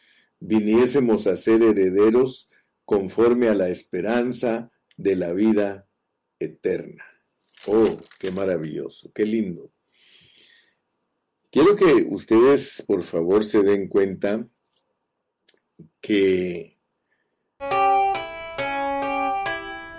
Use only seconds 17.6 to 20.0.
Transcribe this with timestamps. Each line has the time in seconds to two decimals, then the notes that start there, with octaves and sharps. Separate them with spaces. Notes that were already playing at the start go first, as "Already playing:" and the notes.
Already playing: C#4
17.71 G4
18.15 E4
18.58 C#4
19.02 G4
19.46 E4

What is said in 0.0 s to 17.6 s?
viniésemos a ser herederos conforme a la esperanza de la vida eterna. Oh, qué maravilloso, qué lindo. Quiero que ustedes, por favor, se den cuenta que